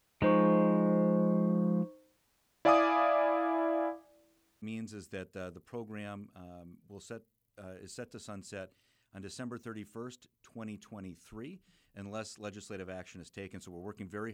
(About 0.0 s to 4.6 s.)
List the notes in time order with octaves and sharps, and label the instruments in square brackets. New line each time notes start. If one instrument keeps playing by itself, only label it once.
[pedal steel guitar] F3 G#3 [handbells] D#4 C5 C#6
[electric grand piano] E4 D5 F5 G#5 D6 D#6